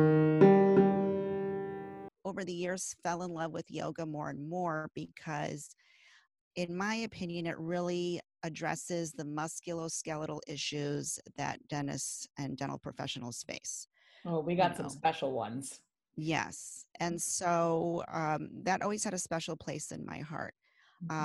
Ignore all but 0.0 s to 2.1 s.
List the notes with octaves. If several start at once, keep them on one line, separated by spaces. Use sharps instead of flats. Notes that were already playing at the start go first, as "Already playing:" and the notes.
Already playing: D#3
G3
G3